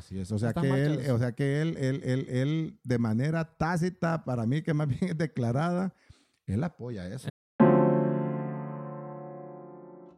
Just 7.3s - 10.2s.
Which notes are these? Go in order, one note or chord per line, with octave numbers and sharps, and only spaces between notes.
D3 F3 F#3 A3 C4 C#4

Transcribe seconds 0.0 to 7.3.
Así es, o sea Estas que él, o sea que él, él, él, él, de manera tácita, para mí que más bien es declarada, él apoya eso.